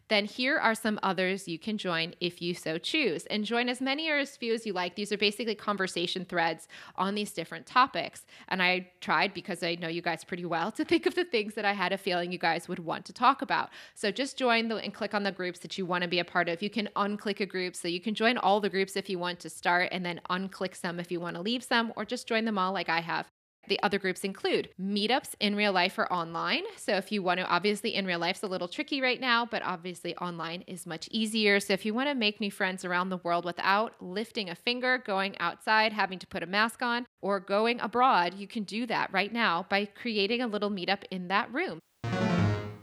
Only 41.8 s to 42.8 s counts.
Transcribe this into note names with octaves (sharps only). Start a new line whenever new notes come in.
A#2
F#3
A3
F3
G#2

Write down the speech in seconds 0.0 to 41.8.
Then here are some others you can join if you so choose. And join as many or as few as you like. These are basically conversation threads on these different topics. And I tried, because I know you guys pretty well, to think of the things that I had a feeling you guys would want to talk about. So just join the, and click on the groups that you want to be a part of. You can unclick a group. So you can join all the groups if you want to start and then unclick some if you want to leave some, or just join them all like I have. The other groups include meetups in real life or online. So, if you want to, obviously, in real life life's a little tricky right now, but obviously, online is much easier. So, if you want to make new friends around the world without lifting a finger, going outside, having to put a mask on, or going abroad, you can do that right now by creating a little meetup in that room.